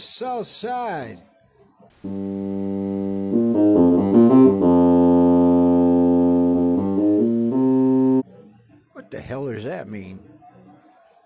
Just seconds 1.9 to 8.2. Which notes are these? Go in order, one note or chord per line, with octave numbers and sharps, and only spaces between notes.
G2
A#2
G#2
F2
F2
G2
A#2
C3
G2
F2
F2
G2
G#2
A#2
C3